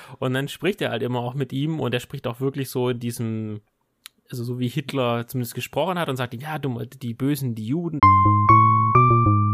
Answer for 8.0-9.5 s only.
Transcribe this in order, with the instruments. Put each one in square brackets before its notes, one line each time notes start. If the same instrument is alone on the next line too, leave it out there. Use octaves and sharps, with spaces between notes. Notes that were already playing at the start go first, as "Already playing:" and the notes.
[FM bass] G2 [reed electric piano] C6
[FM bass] G#2
[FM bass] A2 [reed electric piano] C#6
[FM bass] B2 [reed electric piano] D6
[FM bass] A#2
G#2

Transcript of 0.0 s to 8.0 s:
Und dann spricht er halt immer auch mit ihm und er spricht auch wirklich so in diesem, also so wie Hitler zumindest gesprochen hat und sagt, ja, du, die Bösen, die Juden,